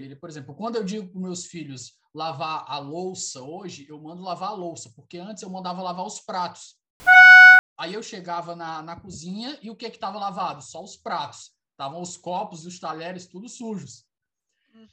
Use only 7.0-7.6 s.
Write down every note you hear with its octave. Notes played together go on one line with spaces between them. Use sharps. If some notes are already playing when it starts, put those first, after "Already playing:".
F#5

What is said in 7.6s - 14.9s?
Aí eu chegava na, na cozinha e o que estava lavado? Só os pratos. Estavam os copos e os talheres tudo sujos. Uhum.